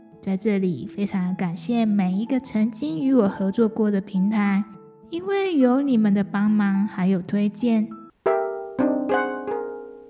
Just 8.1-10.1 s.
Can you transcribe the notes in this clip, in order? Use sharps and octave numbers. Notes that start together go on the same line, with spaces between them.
G4 A4 A#4 E5
C4 D4 D#4
G#4 C5 F#5
G#4 A#4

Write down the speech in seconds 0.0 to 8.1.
在这里，非常感谢每一个曾经与我合作过的平台，因为有你们的帮忙还有推荐。